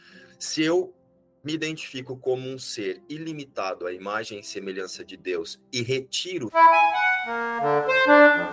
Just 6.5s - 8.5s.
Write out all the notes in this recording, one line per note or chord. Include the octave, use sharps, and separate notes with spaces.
E4
G#5
F#5
A#3
D3
C5
D4
F2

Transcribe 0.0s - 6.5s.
Se eu me identifico como um ser ilimitado à imagem e semelhança de Deus e retiro o